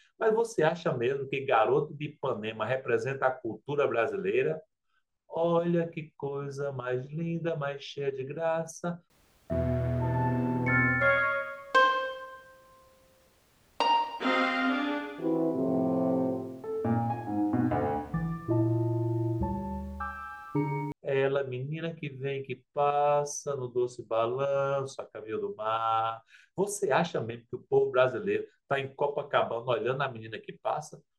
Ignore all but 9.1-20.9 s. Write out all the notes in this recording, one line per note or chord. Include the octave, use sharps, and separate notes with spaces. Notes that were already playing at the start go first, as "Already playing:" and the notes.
E2 B2 E5
C3 A5
C4 F6 A6 C#7
C#5 D#5 F6 C7
C5
A#5
C4 F#4 D#5 F5
D4 G#4
E3 C4 E4 F#4 G4 B4
A2 C3 F3 C4
A4
A#2
G#5
G#2
B2
D2
A1 E3 D6 A6
A#2 E4 F4 D#5 A5
D2 G3 C#5 A5
G#5 D6 E6 G6
D3 D4 G#4 A#5 C#7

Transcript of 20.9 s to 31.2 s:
Ela, menina que vem, que passa no doce balanço, a caminho do mar. Você acha mesmo que o povo brasileiro está em Copacabana olhando a menina que passa?